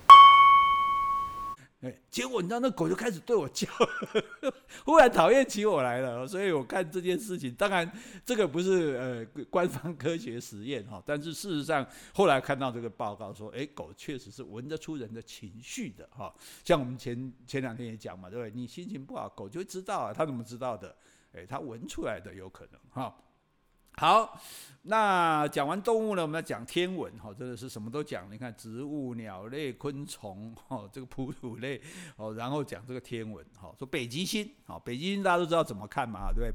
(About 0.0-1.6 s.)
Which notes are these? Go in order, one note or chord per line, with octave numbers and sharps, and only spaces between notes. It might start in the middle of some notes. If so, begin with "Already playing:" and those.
C#6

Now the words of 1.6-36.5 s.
哎，结果你知道那狗就开始对我叫，忽然讨厌起我来了。所以我看这件事情，当然这个不是呃官方科学实验哈，但是事实上后来看到这个报告说，诶，狗确实是闻得出人的情绪的哈。像我们前前两天也讲嘛，对不对？你心情不好，狗就会知道啊，它怎么知道的？诶，它闻出来的有可能哈。好，那讲完动物呢，我们要讲天文哈，真的是什么都讲。你看植物、鸟类、昆虫，哈，这个哺乳类，哦，然后讲这个天文，哈，说北极星，好，北极星大家都知道怎么看嘛，对不对？